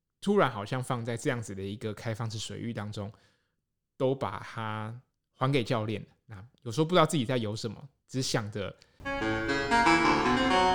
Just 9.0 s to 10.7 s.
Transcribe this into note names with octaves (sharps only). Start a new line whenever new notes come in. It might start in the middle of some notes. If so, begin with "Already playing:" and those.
C#4
A2
C#3
A#3
E3
D2
B2
C4
F#3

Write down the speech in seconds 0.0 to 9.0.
突然好像放在这样子的一个开放式水域当中，都把它还给教练。那有时候不知道自己在游什么，只想着